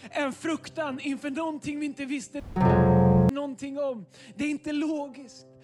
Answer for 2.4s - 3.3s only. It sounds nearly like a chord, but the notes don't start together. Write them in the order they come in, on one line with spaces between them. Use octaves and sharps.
F#3 C3 F2 G#3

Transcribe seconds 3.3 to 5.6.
någonting om. Det är inte logiskt.